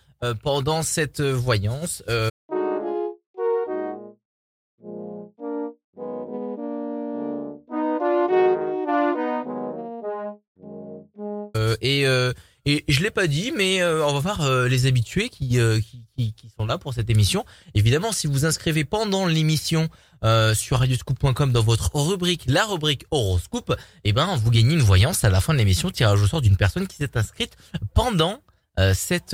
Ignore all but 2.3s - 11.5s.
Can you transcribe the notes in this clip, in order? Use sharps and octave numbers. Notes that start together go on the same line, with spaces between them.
D2 D3 G#3 D#4 F#4
F4 G#4
F#4 A#4
A#2 G#3 D#4 F#4
A#2 F3 G#3
A#3 D4
F#2 D#3 F#3 G#3 B3
G#3 B3
A#3 D4
D2 D3 G#3
B3 D#4
D4 F4
F2 D#3 G#3 D#4 F#4
D#4 F#4
D4 F4
B3 D#4
D#2 D#3 F#3 G#3 B3
A#3
G#3
F#2 D#3 G#3
G#3